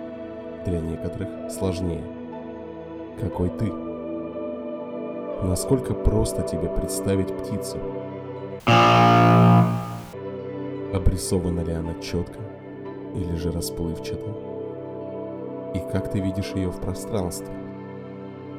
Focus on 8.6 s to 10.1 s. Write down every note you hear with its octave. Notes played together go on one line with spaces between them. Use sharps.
A#2 F3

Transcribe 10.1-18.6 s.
Обрисована ли она четко или же расплывчато? И как ты видишь ее в пространстве?